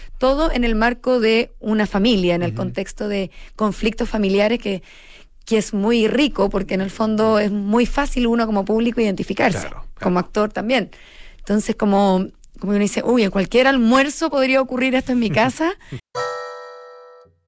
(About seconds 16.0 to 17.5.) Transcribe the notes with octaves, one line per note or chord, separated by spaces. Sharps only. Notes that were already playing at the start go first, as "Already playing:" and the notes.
B4 D5 E5 G5 G#5 A#5